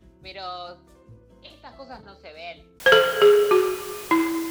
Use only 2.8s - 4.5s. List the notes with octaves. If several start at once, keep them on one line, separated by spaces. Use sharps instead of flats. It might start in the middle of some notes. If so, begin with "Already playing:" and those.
C5
A4
G#4
F#4
E4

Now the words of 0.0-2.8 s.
Pero estas cosas no se ven.